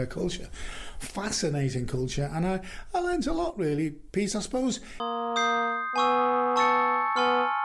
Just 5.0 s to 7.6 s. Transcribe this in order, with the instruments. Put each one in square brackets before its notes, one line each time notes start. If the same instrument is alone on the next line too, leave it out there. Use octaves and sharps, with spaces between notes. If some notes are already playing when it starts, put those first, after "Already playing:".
Already playing: [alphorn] A#3 [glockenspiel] C6 D#6 G#6
[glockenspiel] D#6 G6 C7
[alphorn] B3 [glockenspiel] G#5 C#6 E6
[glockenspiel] A5 C#6 E6 A6 C#7
[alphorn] B3 [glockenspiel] G#5 C6 F6